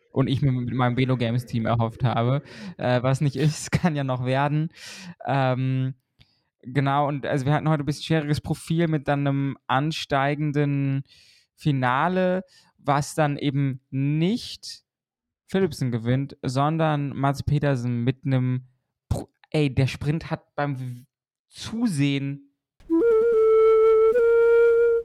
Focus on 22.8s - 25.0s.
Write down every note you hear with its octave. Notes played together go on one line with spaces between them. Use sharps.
E4
A#4
A4
A#4
A4
B4
A#4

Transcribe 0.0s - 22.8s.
Und ich mir mit meinem Velo Games Team erhofft habe. Äh, was nicht ist, kann ja noch werden. Ähm, genau, und also wir hatten heute ein bisschen schwieriges Profil mit dann einem ansteigenden Finale, was dann eben nicht Philipsen gewinnt, sondern Mats Petersen mit einem, ey, der Sprint hat beim Zusehen